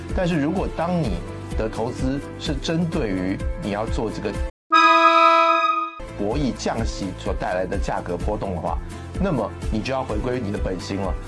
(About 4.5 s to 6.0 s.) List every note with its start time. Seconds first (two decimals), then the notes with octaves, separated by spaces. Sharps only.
4.72 E4 D#6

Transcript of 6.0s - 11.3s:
博弈降息所带来的价格波动的话，那么你就要回归你的本心了。